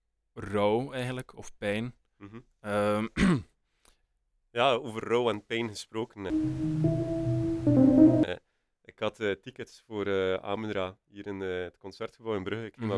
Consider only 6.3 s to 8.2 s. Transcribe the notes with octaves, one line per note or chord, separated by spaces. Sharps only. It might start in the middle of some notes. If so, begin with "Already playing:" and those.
Already playing: D#4
C3
D#3
B2 E4
B2
B2 D4
C4
D4
D#4
B2 E4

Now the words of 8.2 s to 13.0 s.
eh, ik had eh, tickets voor eh Amenra hier in eh, het concertgebouw in Brugge. Ik ging met Mhm.